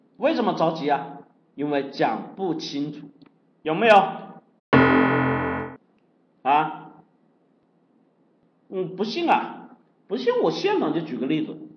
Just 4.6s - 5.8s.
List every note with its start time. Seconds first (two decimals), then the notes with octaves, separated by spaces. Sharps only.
4.73 F1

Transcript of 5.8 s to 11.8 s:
啊？嗯，不信啊？不信我现场就举个例子